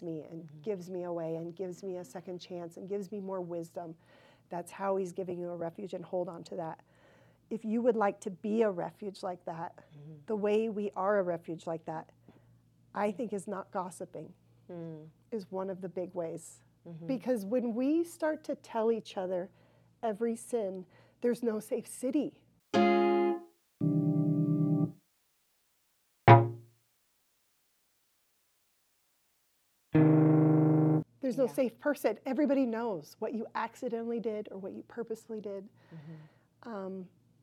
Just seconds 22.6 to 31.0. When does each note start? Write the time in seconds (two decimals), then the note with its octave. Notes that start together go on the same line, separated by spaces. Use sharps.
22.74 G#3 C#4 F4 G#4
23.81 C3 D#3 E3 G3 D4
26.28 A#2 C#3
29.95 C3 D#3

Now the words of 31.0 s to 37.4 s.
There's no Yeah. safe person. Everybody knows what you accidentally did or what you purposely did. Mm-hmm. Um,